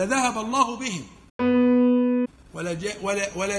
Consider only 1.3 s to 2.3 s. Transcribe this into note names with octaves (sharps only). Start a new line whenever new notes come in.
B3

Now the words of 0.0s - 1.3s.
لذهب الله بهم.